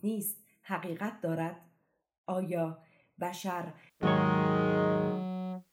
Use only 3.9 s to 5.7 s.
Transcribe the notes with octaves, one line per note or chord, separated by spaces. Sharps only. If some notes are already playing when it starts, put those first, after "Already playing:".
D#2 G#2 D#3 F#3 G#3 C#5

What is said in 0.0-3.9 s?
نیست حقیقت دارد؟ آیا بشر